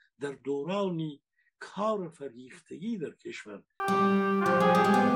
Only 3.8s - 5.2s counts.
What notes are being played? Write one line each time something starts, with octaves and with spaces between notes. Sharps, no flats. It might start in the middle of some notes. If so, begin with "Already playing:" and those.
Already playing: G4
G3
F4
F3 G4
F3 G#4
G3 G4
G#3
B3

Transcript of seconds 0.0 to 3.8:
در دورانی کار فریختگی در کشور